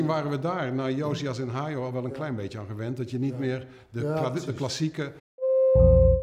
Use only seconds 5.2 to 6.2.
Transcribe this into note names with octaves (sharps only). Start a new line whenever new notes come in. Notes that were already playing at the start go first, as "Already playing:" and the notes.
C5
A#1 E2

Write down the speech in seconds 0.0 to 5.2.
waren we daar, na Josias en Hayo, al wel een klein beetje aan gewend. Dat je niet meer de, ja, de, klassieke,